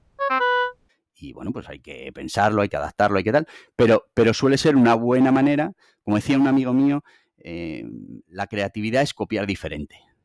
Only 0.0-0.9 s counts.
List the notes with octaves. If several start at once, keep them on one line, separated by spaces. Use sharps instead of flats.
C#5
C4
B4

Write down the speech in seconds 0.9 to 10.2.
Y bueno, pues hay que pensarlo, hay que adaptarlo, hay que tal. Pero, pero suele ser una buena manera, como decía un amigo mío, eh, la creatividad es copiar diferente